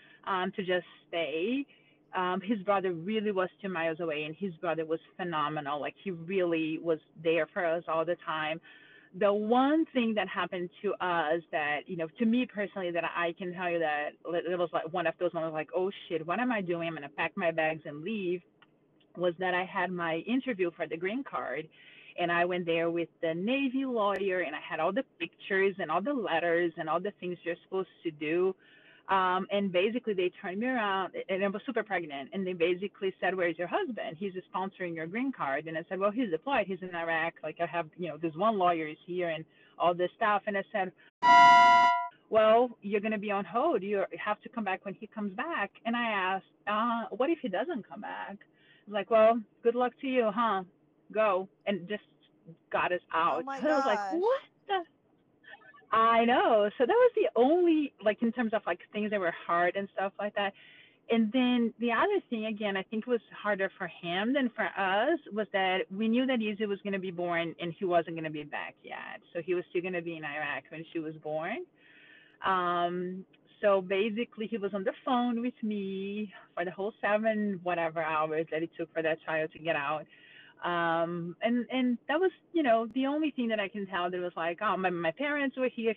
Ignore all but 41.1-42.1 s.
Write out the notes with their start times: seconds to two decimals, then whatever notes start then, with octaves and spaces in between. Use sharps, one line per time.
41.25 F5 B5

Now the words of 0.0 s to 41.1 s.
um, to just stay. Um, his brother really was two miles away, and his brother was phenomenal. Like, he really was there for us all the time. The one thing that happened to us that, you know, to me personally, that I can tell you that it was like one of those moments like, oh shit, what am I doing? I'm going to pack my bags and leave was that I had my interview for the green card and I went there with the Navy lawyer and I had all the pictures and all the letters and all the things you're supposed to do. Um, and basically they turned me around and I was super pregnant and they basically said, where's your husband? He's sponsoring your green card. And I said, well, he's deployed. He's in Iraq. Like I have, you know, this one lawyer is here and all this stuff. And I said,